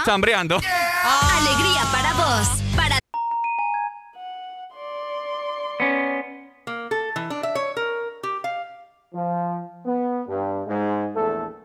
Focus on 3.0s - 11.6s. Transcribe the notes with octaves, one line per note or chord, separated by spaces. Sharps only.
A#5
A#5
D#7
G#5
G#6
F#5
D5 C6
B3 C#4
A#3
A4
E3
D4
E5
C#5
A#4
G4
F5
F3
B3
G2
G#2 G#3
A#1 E2 A3 A4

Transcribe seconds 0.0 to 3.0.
Chambreando. Ah. Alegría para vos, para